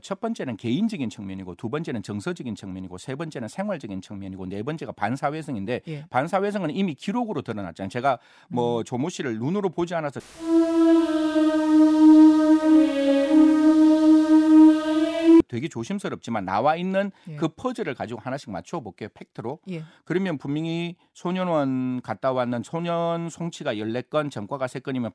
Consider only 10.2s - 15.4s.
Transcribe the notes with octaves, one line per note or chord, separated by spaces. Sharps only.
E4
D#4
C#4
D#4
E4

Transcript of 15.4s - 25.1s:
되게 조심스럽지만 나와 있는 예. 그 퍼즐을 가지고 하나씩 맞춰 볼게요. 팩트로. 예. 그러면 분명히 소년원 갔다 왔는 소년 송치가 14건, 전과가 3건이면